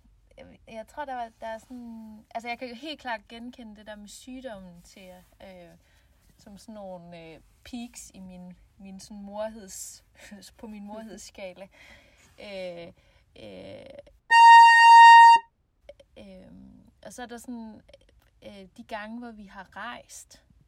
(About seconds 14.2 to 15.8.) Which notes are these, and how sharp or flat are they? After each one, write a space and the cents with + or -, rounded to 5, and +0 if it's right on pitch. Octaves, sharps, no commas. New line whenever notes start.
A#5 -10